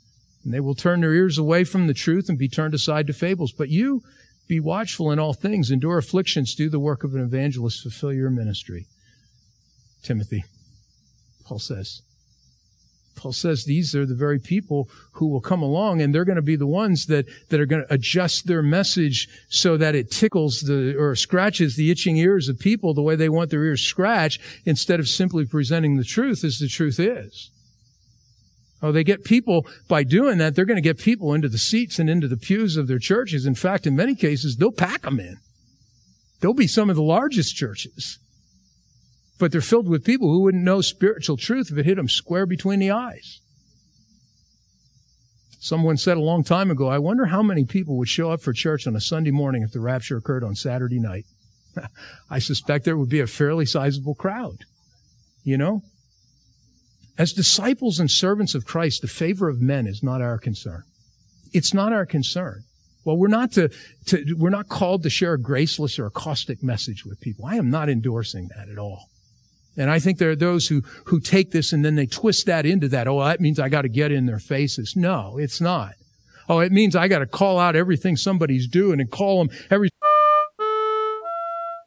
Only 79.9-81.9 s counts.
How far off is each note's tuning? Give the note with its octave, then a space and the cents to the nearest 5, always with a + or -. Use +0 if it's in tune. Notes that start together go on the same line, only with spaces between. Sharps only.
D5 +40
A4 -20
E5 +45